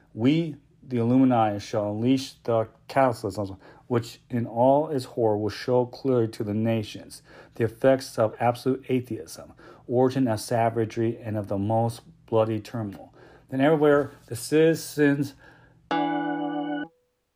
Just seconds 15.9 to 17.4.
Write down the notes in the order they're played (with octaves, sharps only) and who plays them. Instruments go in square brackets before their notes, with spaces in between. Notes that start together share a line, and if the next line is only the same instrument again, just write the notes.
[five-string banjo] E3 [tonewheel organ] D4 F#5